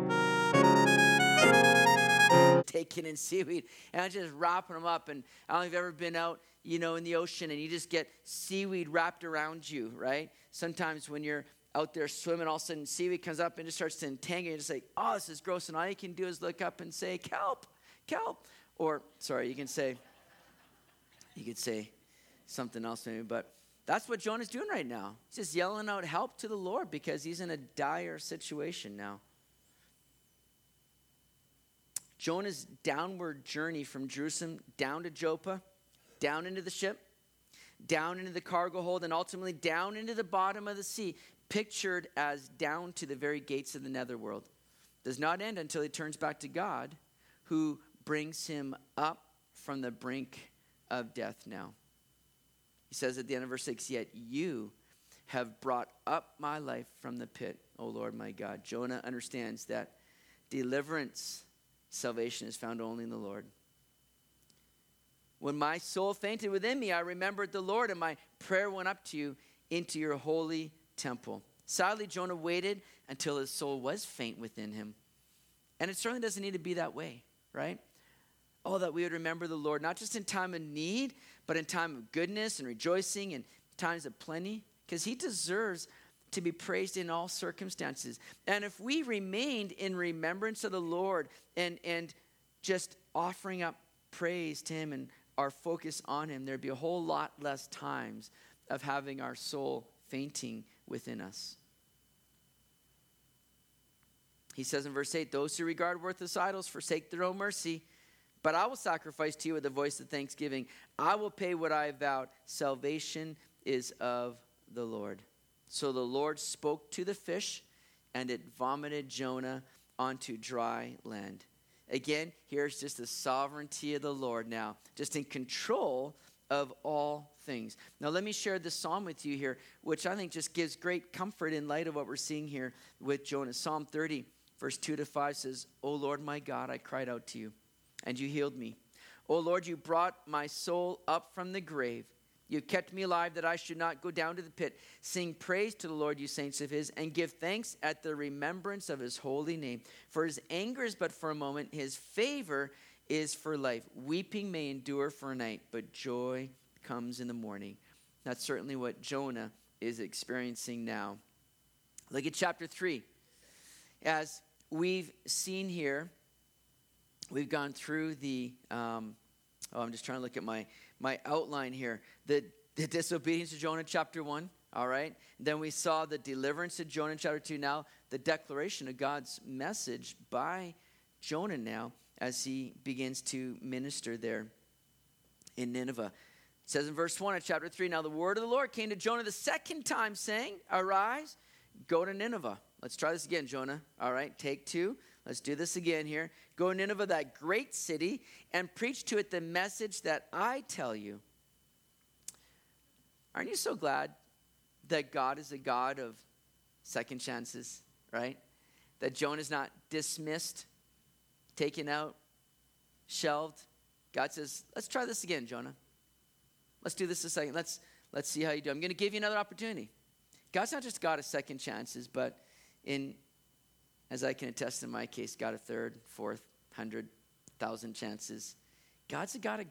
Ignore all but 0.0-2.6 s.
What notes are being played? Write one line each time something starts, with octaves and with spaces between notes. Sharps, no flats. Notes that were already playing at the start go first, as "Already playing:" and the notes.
Already playing: C3 D#3 F#3
A#4
C#3 F3 G#3 C#4 F#4 C#5
A#5
A#5
G#5
G#5
F#5
D#5
C3 F3 A#3 F4 G#4 F5
G#5
G#5
G#5
A#5
G#5
G#5
G#5
C#3 F3 C4 A#5